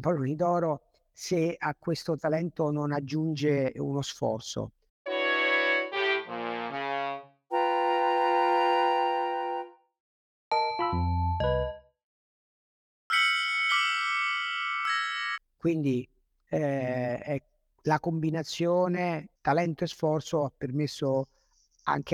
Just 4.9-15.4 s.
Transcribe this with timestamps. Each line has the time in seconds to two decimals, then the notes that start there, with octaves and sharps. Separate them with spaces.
5.08 D4 E4 F#4 B4 C#5
5.92 A2 G4
6.27 A#2 F3 A#3
6.70 C#3
7.51 F4 B4 G5 A#5
10.51 A#4 D#5 A5
10.79 F4 B5 E6
10.93 F2
11.40 C2 B4 D#5
13.10 E6 F6 G6 B6 C#7 F#7
13.69 D6 F6 B6 F#7 G7
14.85 E6 G#6 A#6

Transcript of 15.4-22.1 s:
Quindi eh, la combinazione talento e sforzo ha permesso anche